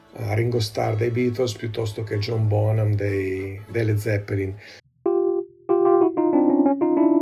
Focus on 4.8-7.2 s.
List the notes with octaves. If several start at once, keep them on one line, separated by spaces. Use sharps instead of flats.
F4 G4
F4 G4
F4 G4
E4 F#4
D#4 F4
C4 D4
C#4
C#4
D#4 F4
D4 E4